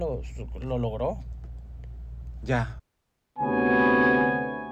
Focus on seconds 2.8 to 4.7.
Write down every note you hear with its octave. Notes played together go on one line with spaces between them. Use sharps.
D2 C3 B3 C#5 G#5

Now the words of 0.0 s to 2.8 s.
lo, lo logró. Ya,